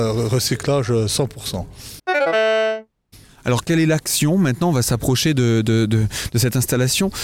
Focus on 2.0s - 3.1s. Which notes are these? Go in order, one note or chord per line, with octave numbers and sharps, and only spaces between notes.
F#4
D4
C#4
E3
A3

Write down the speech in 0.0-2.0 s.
le recyclage 100%.